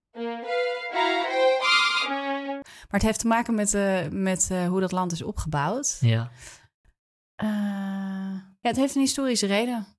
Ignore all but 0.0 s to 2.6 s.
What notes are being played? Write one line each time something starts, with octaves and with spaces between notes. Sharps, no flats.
A#3
B4 F5
E4 F#4 F5 A#5
C5 G5
C6 D6 D#6 F6
C#4